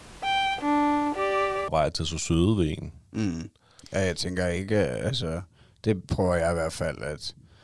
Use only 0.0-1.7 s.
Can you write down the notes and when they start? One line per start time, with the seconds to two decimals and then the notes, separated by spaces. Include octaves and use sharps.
0.24 G5
0.61 D4
1.15 G4 D5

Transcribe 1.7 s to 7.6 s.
bare er til så søde ved en. Mm. Ja, jeg tænker ikke, altså, det prøver jeg i hvert fald, at